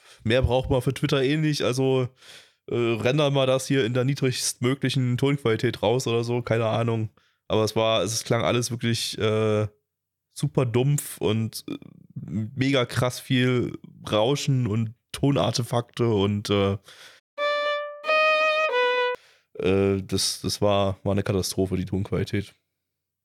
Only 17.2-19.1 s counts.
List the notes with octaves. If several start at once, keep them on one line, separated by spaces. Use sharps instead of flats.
D5
D#5
B4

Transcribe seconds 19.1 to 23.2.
äh, das, das war, war eine Katastrophe, die Tonqualität.